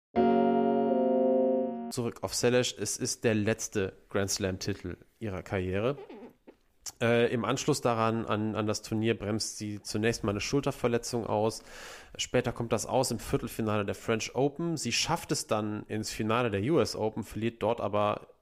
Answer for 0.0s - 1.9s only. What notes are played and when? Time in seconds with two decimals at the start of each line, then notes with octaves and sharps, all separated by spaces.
0.16 C#3 F#3 A#3
0.90 C3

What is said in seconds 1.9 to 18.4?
zurück auf Selesch. Es ist der letzte Grand Slam-Titel ihrer Karriere. Äh, Im Anschluss daran, an, an das Turnier, bremst sie zunächst mal eine Schulterverletzung aus. Später kommt das aus im Viertelfinale der French Open. Sie schafft es dann ins Finale der US Open, verliert dort aber